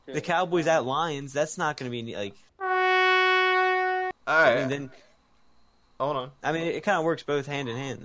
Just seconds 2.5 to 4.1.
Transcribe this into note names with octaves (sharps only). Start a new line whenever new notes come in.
F#4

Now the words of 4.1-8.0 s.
All I mean, then hold on, I mean, it, kind of works both hand in hand.